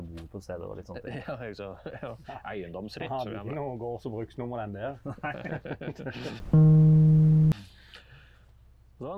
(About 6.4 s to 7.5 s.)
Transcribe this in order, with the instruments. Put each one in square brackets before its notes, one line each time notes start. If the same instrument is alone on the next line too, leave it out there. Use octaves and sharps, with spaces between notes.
[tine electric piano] D#3